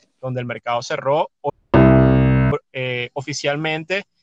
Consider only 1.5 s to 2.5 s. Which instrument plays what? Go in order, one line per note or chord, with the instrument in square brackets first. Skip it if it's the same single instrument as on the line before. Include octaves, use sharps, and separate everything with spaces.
[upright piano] C2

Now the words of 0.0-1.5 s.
donde el mercado cerró